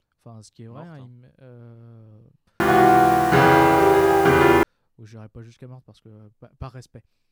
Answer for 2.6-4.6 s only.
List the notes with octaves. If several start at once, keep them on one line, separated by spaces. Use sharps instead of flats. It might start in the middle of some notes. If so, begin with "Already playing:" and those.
Already playing: C#2 C3 E3 F4
F#4
F2 C#3 E3
G4
G#4
E2 C#3 E3 G4
F4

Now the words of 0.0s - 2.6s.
Enfin, ce qui est vrai, Morte, hein, hein. euh,